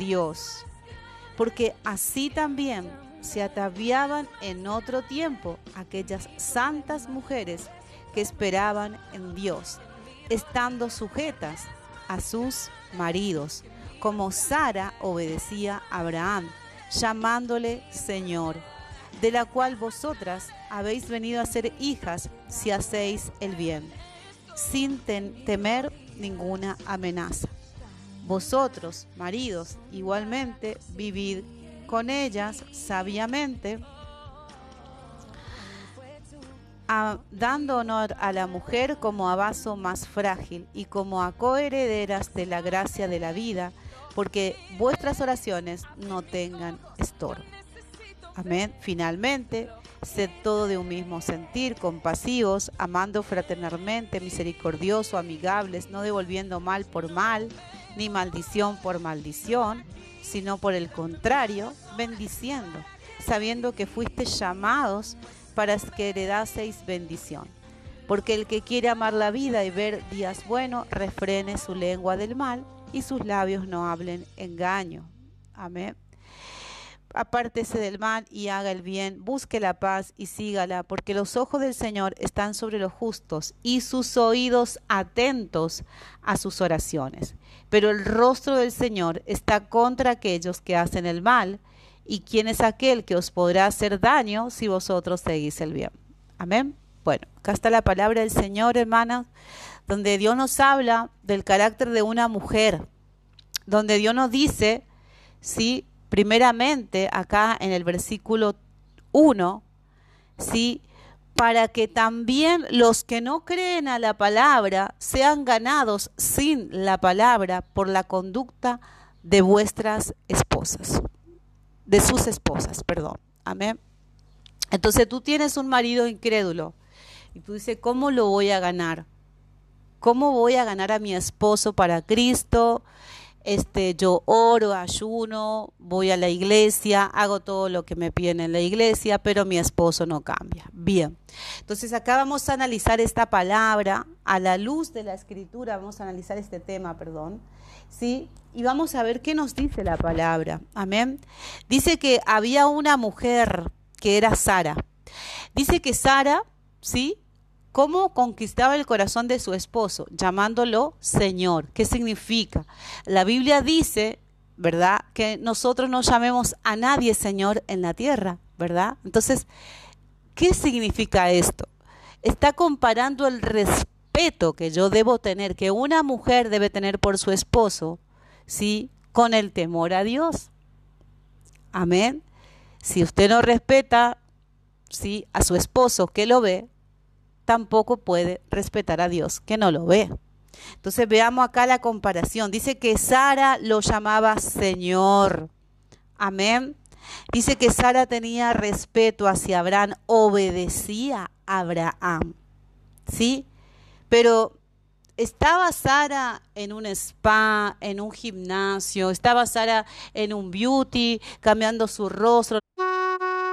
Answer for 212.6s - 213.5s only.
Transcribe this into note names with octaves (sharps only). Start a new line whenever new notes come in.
F#4
F#4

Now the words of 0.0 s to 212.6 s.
Dios. Porque así también se ataviaban en otro tiempo aquellas santas mujeres que esperaban en Dios, estando sujetas a sus maridos, como Sara obedecía a Abraham, llamándole Señor, de la cual vosotras habéis venido a ser hijas si hacéis el bien, sin temer ninguna amenaza. Vosotros, maridos, igualmente vivid con ellas sabiamente, dando honor a la mujer como a vaso más frágil y como a coherederas de la gracia de la vida, porque vuestras oraciones no tengan estorbo. Amén. Finalmente, sed todo de un mismo sentir, compasivos, amando fraternalmente, misericordioso, amigables, no devolviendo mal por mal, ni maldición por maldición sino por el contrario, bendiciendo, sabiendo que fuiste llamados para que heredaseis bendición. Porque el que quiere amar la vida y ver días buenos, refrene su lengua del mal y sus labios no hablen engaño. Amén. Apártese del mal y haga el bien, busque la paz y sígala, porque los ojos del Señor están sobre los justos y sus oídos atentos a sus oraciones. Pero el rostro del Señor está contra aquellos que hacen el mal, y quién es aquel que os podrá hacer daño si vosotros seguís el bien. Amén. Bueno, acá está la palabra del Señor, hermanas, donde Dios nos habla del carácter de una mujer, donde Dios nos dice, sí, primeramente acá en el versículo 1, ¿sí? Para que también los que no creen a la palabra sean ganados sin la palabra por la conducta de vuestras esposas, de sus esposas, perdón. Amén. Entonces tú tienes un marido incrédulo y tú dices, ¿cómo lo voy a ganar? ¿Cómo voy a ganar a mi esposo para Cristo? Este, yo oro, ayuno, voy a la iglesia, hago todo lo que me piden en la iglesia, pero mi esposo no cambia. Bien, entonces acá vamos a analizar esta palabra a la luz de la escritura, vamos a analizar este tema, perdón, ¿sí? Y vamos a ver qué nos dice la palabra, amén. Dice que había una mujer que era Sara. Dice que Sara, ¿sí? ¿Cómo conquistaba el corazón de su esposo? Llamándolo Señor. ¿Qué significa? La Biblia dice, ¿verdad? Que nosotros no llamemos a nadie Señor en la tierra, ¿verdad? Entonces, ¿qué significa esto? Está comparando el respeto que yo debo tener, que una mujer debe tener por su esposo, ¿sí? Con el temor a Dios. Amén. Si usted no respeta, ¿sí? A su esposo que lo ve, tampoco puede respetar a Dios que no lo ve. Entonces veamos acá la comparación. Dice que Sara lo llamaba Señor. Amén. Dice que Sara tenía respeto hacia Abraham, obedecía a Abraham. ¿Sí? Pero ¿Estaba Sara en un spa, en un gimnasio? ¿Estaba Sara en un beauty, cambiando su rostro?